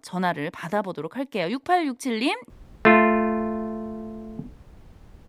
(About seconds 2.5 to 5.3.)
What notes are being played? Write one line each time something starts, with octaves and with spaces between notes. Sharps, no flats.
A3 F4